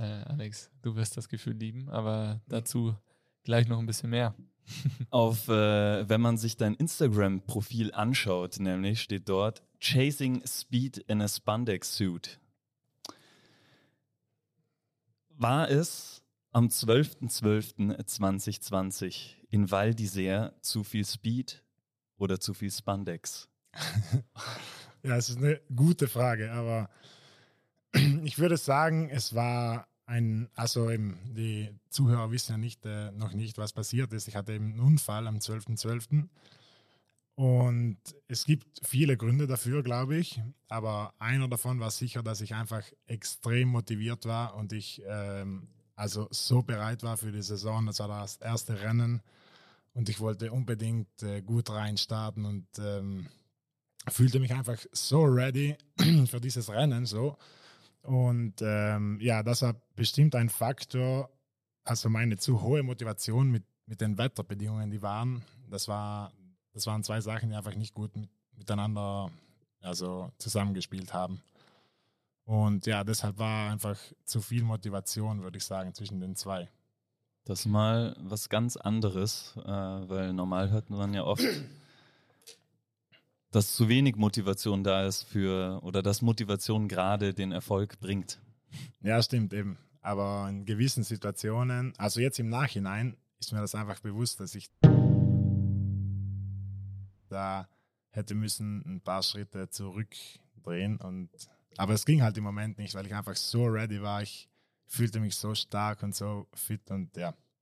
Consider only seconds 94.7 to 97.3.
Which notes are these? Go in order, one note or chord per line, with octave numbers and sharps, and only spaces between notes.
G2 B2 D3 D#3